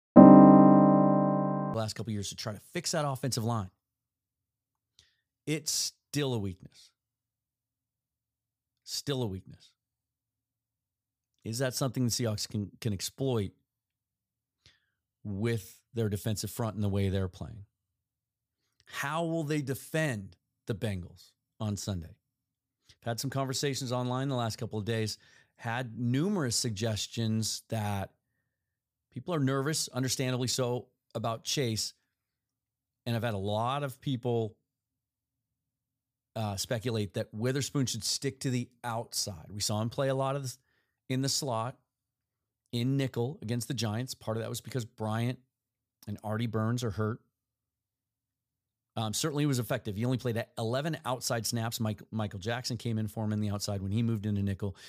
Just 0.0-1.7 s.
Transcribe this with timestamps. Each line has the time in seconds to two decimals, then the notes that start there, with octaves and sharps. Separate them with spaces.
0.16 D3 G3 C4 D#4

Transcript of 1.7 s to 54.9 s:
last couple years to try to fix that offensive line, it's still a weakness. Still a weakness. Is that something the Seahawks can can exploit with their defensive front and the way they're playing? How will they defend the Bengals on Sunday? I've had some conversations online the last couple of days, had numerous suggestions that people are nervous, understandably so, about Chase. And I've had a lot of people uh, speculate that Witherspoon should stick to the outside. We saw him play a lot of this in the slot, in nickel against the Giants. Part of that was because Bryant and Artie Burns are hurt. Um, certainly was effective. He only played at 11 outside snaps. Mike, Michael Jackson came in for him in the outside when he moved into nickel,